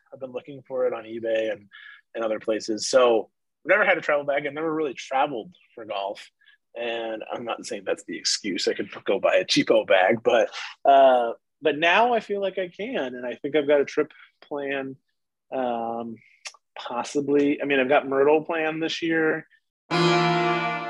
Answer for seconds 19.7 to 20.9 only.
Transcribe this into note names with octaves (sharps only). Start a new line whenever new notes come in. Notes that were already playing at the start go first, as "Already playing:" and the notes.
E3 A#3 D4 F4